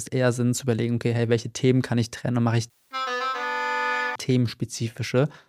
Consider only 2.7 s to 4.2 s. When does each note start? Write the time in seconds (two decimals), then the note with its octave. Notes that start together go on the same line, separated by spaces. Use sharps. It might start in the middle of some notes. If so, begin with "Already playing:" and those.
2.94 C4
3.07 B3
3.21 C4
3.34 B3 D4